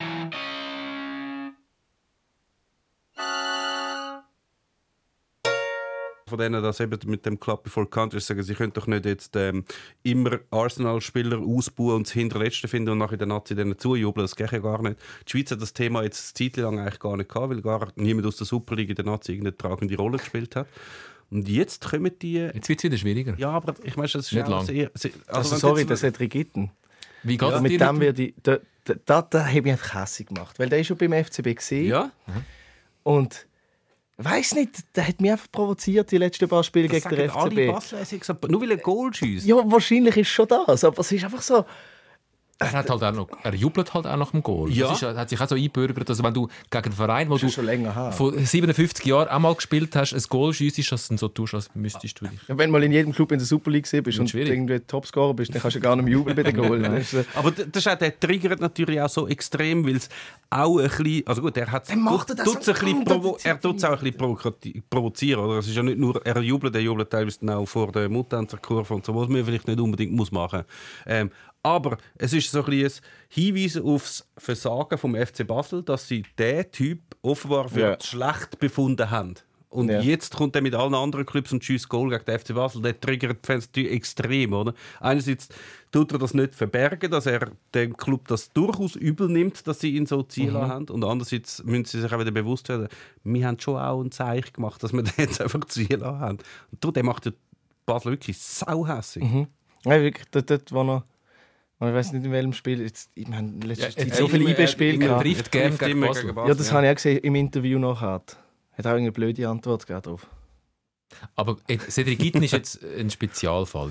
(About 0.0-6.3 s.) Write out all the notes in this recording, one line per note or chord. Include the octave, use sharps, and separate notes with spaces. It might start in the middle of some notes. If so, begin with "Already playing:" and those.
E3 F#3
C#4 D#5
C#4 F#4 E5 A5 D#6 F6 F#6
A#4 C#5 F5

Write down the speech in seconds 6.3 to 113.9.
von denen das eben mit dem Club Before Country sagen, sie können doch nicht jetzt ähm, immer Arsenal-Spieler ausbauen und das Hinterletzte finden und nachher der Nazi denen zujubeln. Das geht ja gar nicht. Die Schweiz hat das Thema jetzt eine Zeit lang eigentlich gar nicht gehabt, weil gar niemand aus der Superliga in der Nazi irgendeine tragende Rolle gespielt hat. Und jetzt kommen die. Jetzt wird es wieder schwieriger. Ja, aber ich meine, das ist Nicht lang. sehr. sehr Also, wenn sorry, das hat Rigitten. Wie geht es Mit dir? dem werde ich. Da, da, da, da habe ich einfach hässlich gemacht. Weil der ist schon beim FCB gesehen. Ja, Und weiß nicht, der hat mich einfach provoziert, die letzten paar Spiele das gegen den sagen alle FCB. Basler, gesagt, nur weil er Goal schießt. Ja, wahrscheinlich ist schon das, aber es ist einfach so. Er, hat halt auch noch, er jubelt halt auch nach dem Goal. Ja. Das ist, hat sich auch so eingebürgert, dass wenn du gegen einen Verein, wo du vor 57 Jahren auch mal gespielt hast, ein Goal schiessest, dass du so tust, als müsstest du dich. Ja, wenn du mal in jedem Club in der Super League bist und schwierig. irgendwie Topscorer bist, dann kannst du gar nicht mehr jubeln bei den Goal. Aber das ist auch, der triggert natürlich auch so extrem, weil es auch ein bisschen, also gut, er hat macht das tut's ein bisschen provo er tut es auch ein bisschen provozieren, oder? Es ist ja nicht nur, er jubelt, er jubelt teilweise auch vor der Mutanzerkurve und so, was man vielleicht nicht unbedingt muss machen. Ähm, aber es ist so ein ein Hinweis aufs Versagen vom FC Basel, dass sie den Typ offenbar für Ja. schlecht befunden haben. Und Ja. jetzt kommt er mit allen anderen Clubs und schießt Goal gegen den FC Basel. Der triggert die Fans extrem, oder? Einerseits tut er das nicht verbergen, dass er dem Club das durchaus übel nimmt, dass sie ihn so ziehen Mhm. haben. Und andererseits müssen sie sich auch wieder bewusst werden, wir haben schon auch ein Zeichen gemacht, dass wir den jetzt einfach ziehen haben. Und du, der macht ja Basel wirklich sauhässig. Mhm. Nein, wirklich, dort, dort war noch. Ich weiß nicht in welchem Spiel. Jetzt, ich meine, in letzter Ja, Zeit so viele IB-Spiele immer gehabt. trifft gern gegen immer Basel. Ja, das habe ich auch gesehen im Interview nachher. Hat auch eine blöde Antwort gegeben drauf. Aber äh, Cedric Gitten ist jetzt ein Spezialfall.